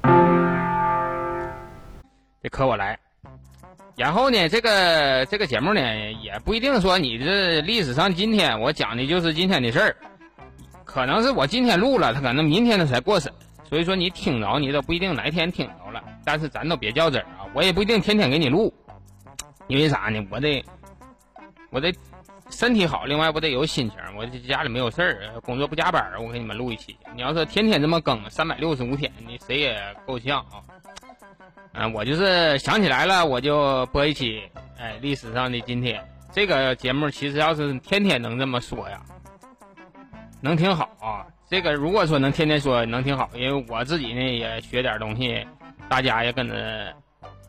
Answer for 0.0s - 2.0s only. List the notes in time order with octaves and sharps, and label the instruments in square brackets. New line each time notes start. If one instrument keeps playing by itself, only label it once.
[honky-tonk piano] C3 F3